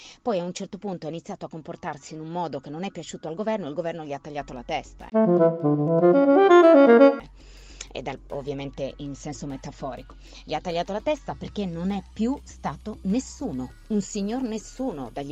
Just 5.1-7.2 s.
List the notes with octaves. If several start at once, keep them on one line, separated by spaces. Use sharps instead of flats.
A3
F3
E3
D3
D3
E3
F3
C#4
C#4
G4
F4
E4
C#4
A#3
C#4